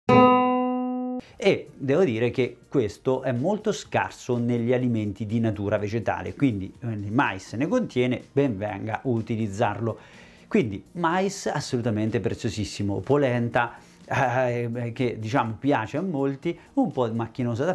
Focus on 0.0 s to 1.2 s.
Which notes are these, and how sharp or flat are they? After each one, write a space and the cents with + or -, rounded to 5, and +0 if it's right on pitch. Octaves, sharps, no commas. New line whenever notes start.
B3 +30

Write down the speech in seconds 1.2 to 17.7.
e devo dire che questo è molto scarso negli alimenti di natura vegetale, quindi eh, il mais ne contiene, ben venga utilizzarlo. Quindi mais assolutamente preziosissimo, polenta, eh, che diciamo piace a molti, un po' macchinosa da